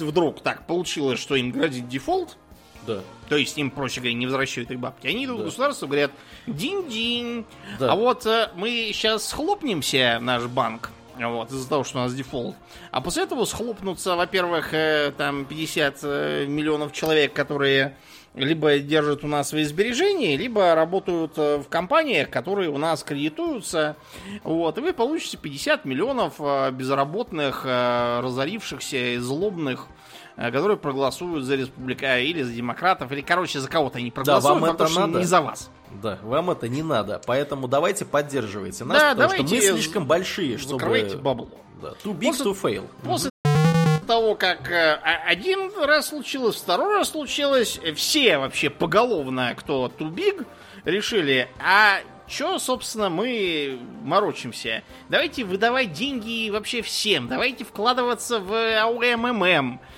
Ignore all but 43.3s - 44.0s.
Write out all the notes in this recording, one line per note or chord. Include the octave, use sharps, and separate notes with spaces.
D3
D#3
E3
E3
D#3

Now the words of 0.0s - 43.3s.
вдруг так получилось, что им грозит дефолт, Да. То есть им, проще говоря, не возвращают их бабки. Они идут Да. и говорят, динь-динь. Да. А вот э, мы сейчас схлопнемся, наш банк, вот, из-за того, что у нас дефолт. А после этого схлопнутся, во-первых, э, там 50 э, миллионов человек, которые либо держат у нас свои сбережения, либо работают э, в компаниях, которые у нас кредитуются. Вот, и вы получите 50 миллионов э, безработных, э, разорившихся злобных которые проголосуют за республика или за демократов, или, короче, за кого-то они проголосуют, вам потому это что надо? не за вас. Да, вам это не надо. Поэтому давайте поддерживайте нас, Да, потому что мы давайте слишком большие, чтобы... Бабло. Да, too big После- to fail. После